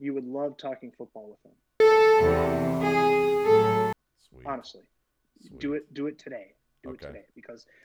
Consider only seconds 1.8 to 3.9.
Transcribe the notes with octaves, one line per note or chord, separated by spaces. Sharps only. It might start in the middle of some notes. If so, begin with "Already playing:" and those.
Already playing: A4
E2 C3 E3
G#4
A2 F#3 A4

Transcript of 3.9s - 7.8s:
Sweet. Honestly, Sweet. do it. Do it today. Do okay. it today because